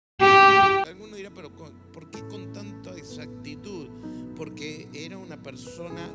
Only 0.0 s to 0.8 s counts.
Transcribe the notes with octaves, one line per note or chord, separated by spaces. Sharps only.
G4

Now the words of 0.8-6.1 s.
alguno dirá, pero ¿por qué con tanta exactitud? Porque era una persona